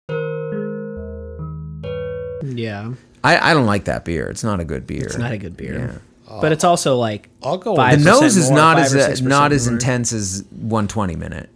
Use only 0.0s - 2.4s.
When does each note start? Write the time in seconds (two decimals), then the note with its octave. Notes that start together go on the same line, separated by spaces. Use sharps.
0.09 D#3 A#4 C5
0.52 G#3
0.96 D#2
1.39 D#3
1.84 G2 B4 C#5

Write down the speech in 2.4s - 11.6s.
yeah, I, I don't like that beer. It's not a good beer. it's not a good beer. But it's also like I'll go. Five On The nose is more, not as or uh, 6% not as more. intense as 120 minute.